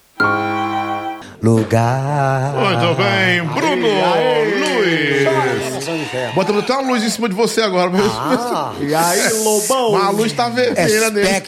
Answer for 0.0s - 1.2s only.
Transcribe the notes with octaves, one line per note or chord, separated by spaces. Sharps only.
G#2 E4 G5 C#6 F6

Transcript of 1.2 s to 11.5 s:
lugar. Muito bem, Bruno Luiz. Botamos até uma luz em cima de você agora. Mas, Ah, E aí, Lobão? mas a luz tá vermelha